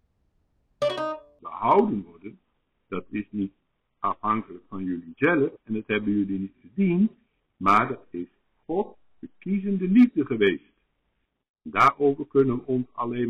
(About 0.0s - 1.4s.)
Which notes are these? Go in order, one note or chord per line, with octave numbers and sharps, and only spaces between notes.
D4
F#4
D#4